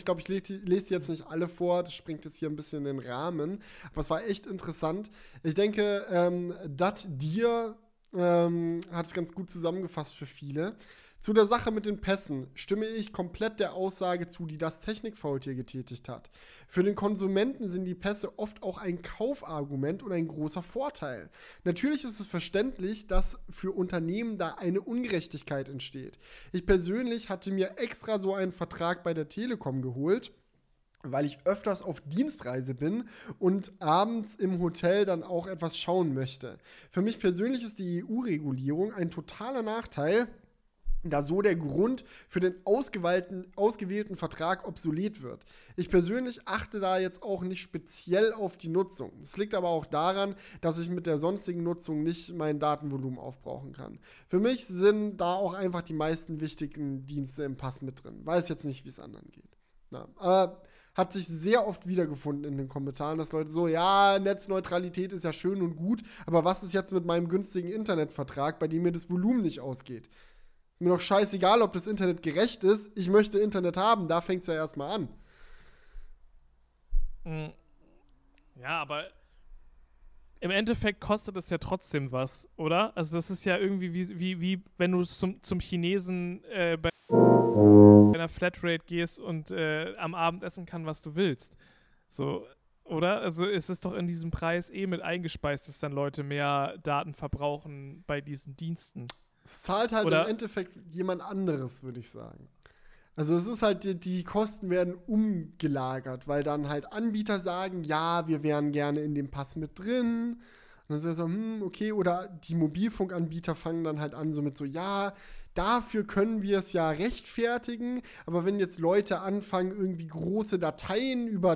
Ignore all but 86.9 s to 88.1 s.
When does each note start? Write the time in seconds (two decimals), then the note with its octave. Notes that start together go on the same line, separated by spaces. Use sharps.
87.12 B2 F3 G3 A3 E4 A#4
87.55 G#2